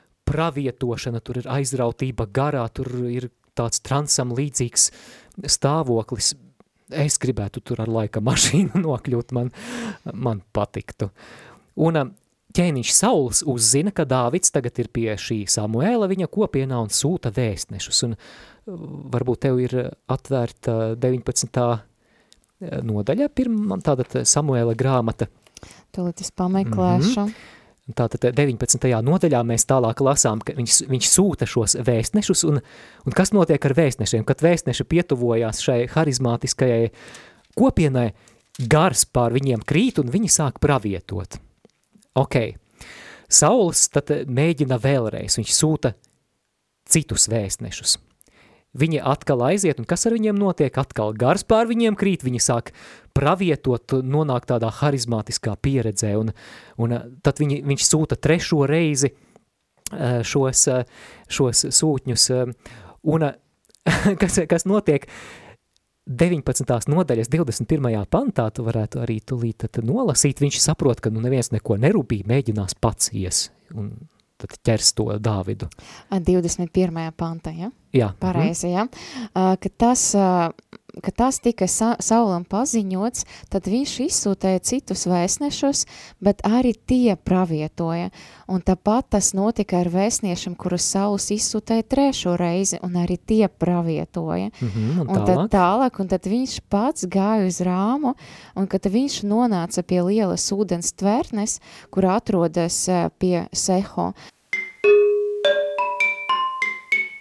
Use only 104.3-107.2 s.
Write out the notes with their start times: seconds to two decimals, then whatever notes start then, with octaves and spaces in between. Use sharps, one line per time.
104.53 C7
104.84 G#4
105.45 D5
105.78 B5
106.00 D7
106.29 C6
106.62 C7
106.92 C#7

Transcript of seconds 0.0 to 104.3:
pravietošana, tur ir aizrautība garā, tur ir tāds transam līdzīgs stāvoklis. Es gribētu tur ar laika mašīnu nokļūt, man, man patiktu. Un uh, ķēniņš Sauls uzzina, ka Dāvids tagad ir pie šī Samuēla viņa kopienā un sūta vēstnešus. Un varbūt tev ir atvērta 19. Nodaļa, pirmā tāda Samuēla grāmata. Tūlīt es pameklēšu. Mm Tātad 19. nodaļā mēs tālāk lasām, ka viņš, viņš sūta šos vēstnešus, un, un kas notiek ar vēstnešiem? Kad vēstneši pietuvojās šai harizmātiskajai kopienai, gars pār viņiem krīt, un viņi sāk pravietot. Ok, Sauls tad mēģina vēlreiz, viņš sūta citus vēstnešus. Viņi atkal aiziet, un kas ar viņiem notiek? Atkal gars pār viņiem krīt, viņi sāk pravietot, nonāk tādā harizmātiskā pieredzē, un, un tad viņi, viņš sūta trešo reizi eh, šos, eh, šos sūtņus, eh, un kas, kas notiek 19. nodaļas 21. pantā, tu varētu arī tulīt nolasīt, viņš saprot, ka nu neviens neko nerūpī, mēģinās pats ies, un tad ķers to Dāvidu. 21. pantā, ja? Jā. Pareizi, ja? Uh, ka, tas, ka tas tika sa Saulam paziņots, tad viņš izsūtēja citus vēstnešus, bet arī tie pravietoja. Un tāpat tas notika ar vēstniešiem, kurus Sauls izsūtēja trešo reizi, un arī tie pravietoja. Mhm, un Un tad tālāk. tālāk, un tad viņš pats gāja uz rāmu, un kad viņš nonāca pie lielas ūdens tvertnes, kur atrodas eh, pie Seho,